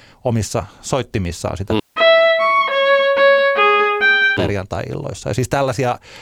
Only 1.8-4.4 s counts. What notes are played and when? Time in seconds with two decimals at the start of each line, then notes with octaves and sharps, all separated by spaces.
1.97 E5
2.39 C#6
2.70 C#5
3.17 C#5
3.56 G#4
4.01 G5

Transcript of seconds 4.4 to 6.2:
perjantai-illoissa. Ja siis tällaisia